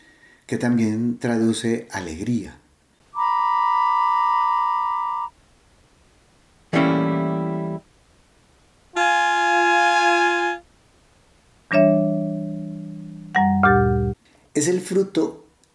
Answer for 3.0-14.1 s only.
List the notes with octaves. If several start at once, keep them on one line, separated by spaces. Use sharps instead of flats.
A#5 B5 D6
E3 G3 A3 A#3 C#4 E4
F4 G#5
E3 G3 D4 C#5 E5
F#2 G3 F#5
D2 A#2 G4 A6